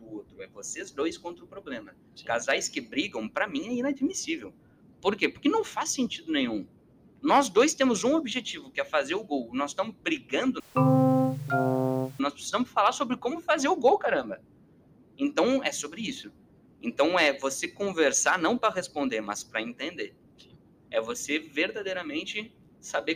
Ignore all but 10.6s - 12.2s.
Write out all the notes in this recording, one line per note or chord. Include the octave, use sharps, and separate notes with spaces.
B2 D3 C4
C3 F5 F6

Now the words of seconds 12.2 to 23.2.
nós precisamos falar sobre como fazer o gol, caramba. Então, é sobre isso. Então é você conversar não para responder, mas para entender. É você verdadeiramente saber